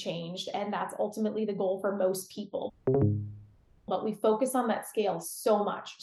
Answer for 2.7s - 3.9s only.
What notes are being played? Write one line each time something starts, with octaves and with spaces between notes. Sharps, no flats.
C3
C#3
G#2